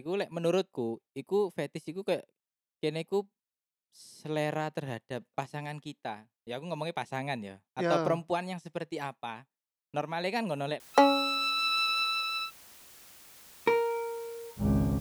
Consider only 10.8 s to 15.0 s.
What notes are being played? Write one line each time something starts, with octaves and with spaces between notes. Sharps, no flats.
C#4 E6
A#4
G#1 C#2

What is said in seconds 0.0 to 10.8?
iku lek menurutku iku fetish iku kayak kene iku selera terhadap pasangan kita. Ya aku ngomongnya pasangan ya, atau Ya. perempuan yang seperti apa. Normalnya kan ngono lek